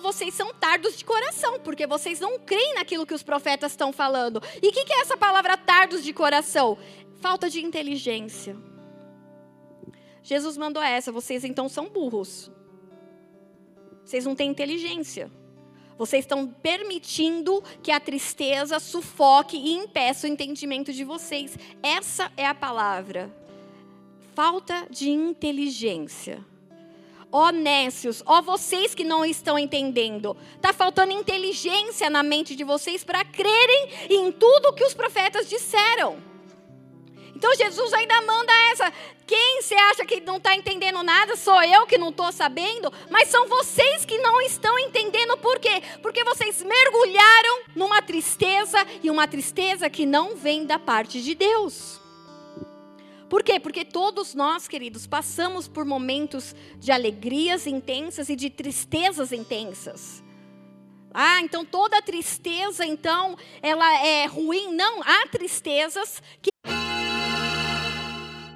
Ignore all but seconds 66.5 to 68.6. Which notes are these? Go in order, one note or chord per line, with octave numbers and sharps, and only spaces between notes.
D#2 A#3 F4 G#4 E6 F#6